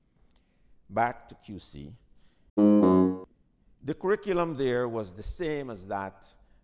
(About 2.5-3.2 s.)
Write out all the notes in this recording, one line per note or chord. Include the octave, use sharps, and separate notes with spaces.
G#2
F#2